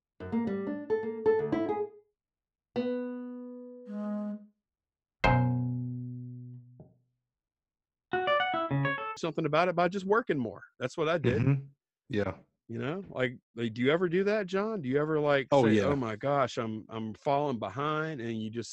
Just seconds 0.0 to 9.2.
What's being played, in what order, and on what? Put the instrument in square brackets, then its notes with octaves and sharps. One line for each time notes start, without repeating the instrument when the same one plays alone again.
[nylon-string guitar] F#2
A#3
G3
D4
A4
A#3
A4
D2
E4
G#4
B3
[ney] G#3
[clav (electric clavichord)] F#2 C5 [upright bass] B2
[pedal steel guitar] F#4
D5
F#5
E4
C#3
C#5
A4